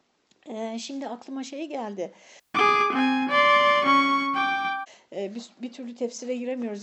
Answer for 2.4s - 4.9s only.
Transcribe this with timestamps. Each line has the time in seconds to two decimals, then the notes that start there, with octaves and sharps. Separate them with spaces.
2.55 G#4 D6
2.92 C4 G#5
3.29 D5 C6
3.84 C#4 C#6
4.34 G5 D6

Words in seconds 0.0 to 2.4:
E, şimdi aklıma şey geldi.